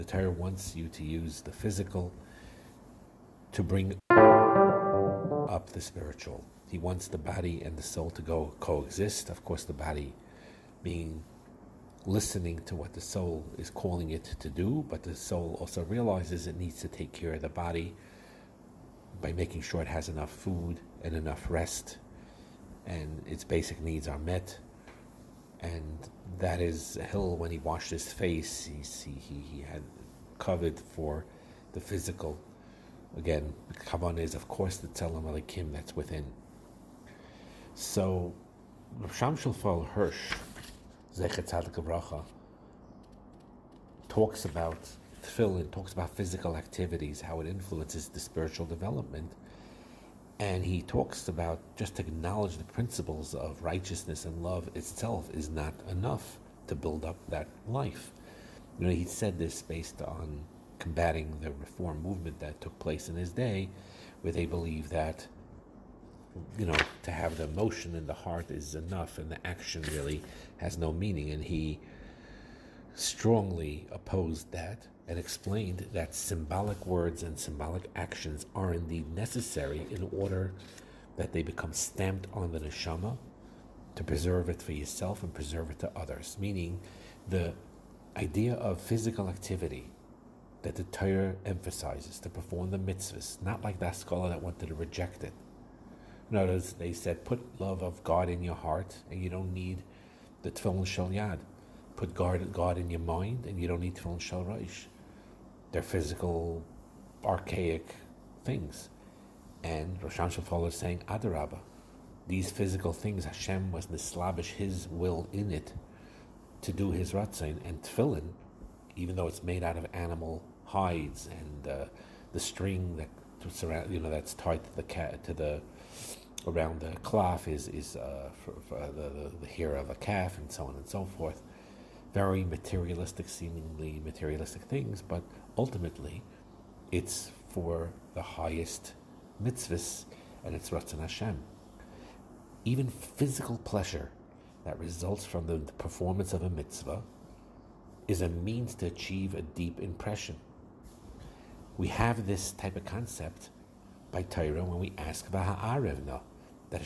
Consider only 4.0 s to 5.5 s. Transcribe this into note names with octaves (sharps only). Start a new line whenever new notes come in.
F4
A2 G4
G3
G2
D3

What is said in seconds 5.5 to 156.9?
up the spiritual. He wants the body and the soul to go coexist. Of course, the body being listening to what the soul is calling it to do, but the soul also realizes it needs to take care of the body by making sure it has enough food and enough rest and its basic needs are met and that is Hill when he washed his face. He, he, he had covered for the physical. Again, Kavan is, of course, the Tzelem Elokim that's within. So, Sham Shulfal Hirsch, Zechet Tzadik talks about tefillin, talks about physical activities, how it influences the spiritual development. And he talks about just to acknowledge the principles of righteousness and love itself is not enough to build up that life. You know, he said this based on combating the reform movement that took place in his day, where they believe that, you know, to have the emotion in the heart is enough and the action really has no meaning. And he strongly opposed that and explained that symbolic words and symbolic actions are indeed necessary in order that they become stamped on the neshama to preserve it for yourself and preserve it to others. Meaning, the idea of physical activity that the Torah emphasizes to perform the mitzvahs, not like that scholar that wanted to reject it. Notice they said, put love of God in your heart, and you don't need the tefillin shal yad. Put God, God in your mind, and you don't need tefillin reish. They're physical, archaic things. And Rosh Hashanah is saying, Adarabah, these physical things, Hashem was nislabish His will in it to do His ratzon and tefillin, even though it's made out of animal hides and uh, the string that surround, you know, that's tied to the cat to the around the cloth is is uh, for, for the, the, the hair of a calf and so on and so forth. Very materialistic, seemingly materialistic things, but ultimately, it's for the highest mitzvahs and it's Ratzon Hashem even physical pleasure that results from the performance of a mitzvah is a means to achieve a deep impression. We have this type of concept by Torah when we ask Vaha'arevna, that it